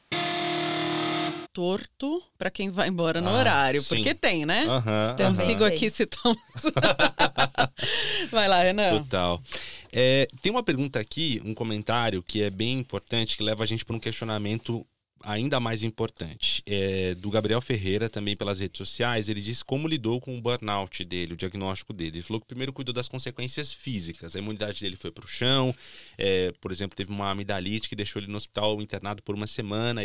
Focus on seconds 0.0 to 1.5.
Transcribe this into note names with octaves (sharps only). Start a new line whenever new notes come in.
D#3 F4